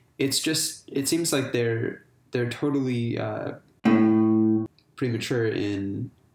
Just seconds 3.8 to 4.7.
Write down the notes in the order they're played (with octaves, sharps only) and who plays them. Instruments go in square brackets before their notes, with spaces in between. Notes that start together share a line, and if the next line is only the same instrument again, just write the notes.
[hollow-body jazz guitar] A2